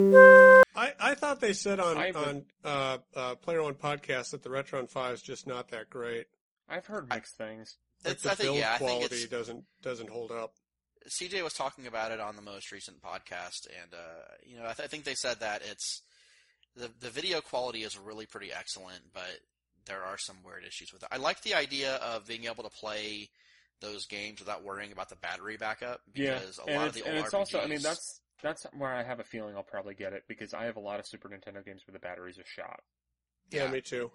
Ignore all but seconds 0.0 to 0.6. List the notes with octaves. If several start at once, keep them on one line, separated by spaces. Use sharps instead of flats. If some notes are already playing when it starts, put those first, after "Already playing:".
Already playing: G3
C5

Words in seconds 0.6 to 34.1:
I, I thought they said on I would- on uh, uh, Player One podcast that the Retron Five is just not that great. I've heard mixed things. Like It's, the I think build yeah, I think quality it's doesn't doesn't hold up. CJ was talking about it on the most recent podcast, and uh, you know, I, th- I think they said that it's the the video quality is really pretty excellent, but there are some weird issues with it. I like the idea of being able to play those games without worrying about the battery backup Yeah, because a and lot it's, of the and old it's also, I mean, that's that's where I have a feeling I'll probably get it because I have a lot of Super Nintendo games where the batteries are shot. Yeah, Yeah. me too.